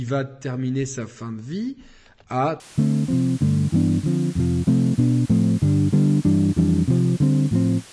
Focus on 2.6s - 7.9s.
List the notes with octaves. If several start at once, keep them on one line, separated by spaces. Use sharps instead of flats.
D3 A3 C4
C3 F3 C4
G2 D3 A3 D4
G2 E3 B3 D4
D3 F3 C4
F2 C3 F3
C3 F3 A3 C4
B2 B3 D4
A2 F3 A3 C4
G2 D3 G3 D4
D3 G3 B3 D4
G2 E3 G3 D4
F2 E3 G3 D4
C3 F3 C4
D3 G3 C4
A2 F3 C4